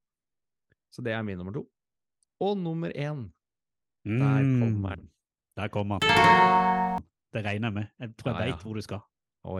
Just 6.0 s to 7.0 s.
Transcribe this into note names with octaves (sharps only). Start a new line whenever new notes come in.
A4
A#3
F#4
F#3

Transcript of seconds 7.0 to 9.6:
han. Det regner jeg med. Jeg tror jeg Ja, ja. veit hvor du skal. Å